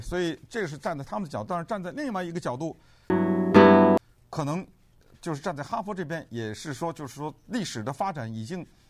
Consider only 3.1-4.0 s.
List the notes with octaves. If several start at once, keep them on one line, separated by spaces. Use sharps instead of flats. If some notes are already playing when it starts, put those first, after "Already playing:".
Already playing: G2 F#3 B3 E4
G2 F#3 B3 E4